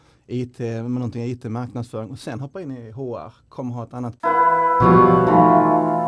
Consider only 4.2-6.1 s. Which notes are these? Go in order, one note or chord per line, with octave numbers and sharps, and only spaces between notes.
E4 B4 F#5
B2 F3 G3 F#4 C#5 F#5
E3 A3 D#4 F4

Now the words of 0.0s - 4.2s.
IT, med någonting IT, marknadsföring och sen hoppa in i HR, kommer ha ett annat